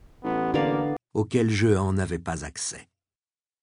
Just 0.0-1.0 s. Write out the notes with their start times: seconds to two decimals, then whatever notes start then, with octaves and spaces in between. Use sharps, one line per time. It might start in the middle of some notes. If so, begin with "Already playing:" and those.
0.24 A1 B3
0.54 D3 A#3 B3 D5 F5